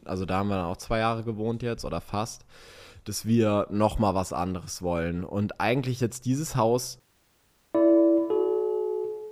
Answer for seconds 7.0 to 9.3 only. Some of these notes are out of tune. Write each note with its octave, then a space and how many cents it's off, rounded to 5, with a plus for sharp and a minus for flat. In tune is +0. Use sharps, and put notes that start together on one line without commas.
E4 +10 A4 +0 D5 -15
F#4 +0 A4 -45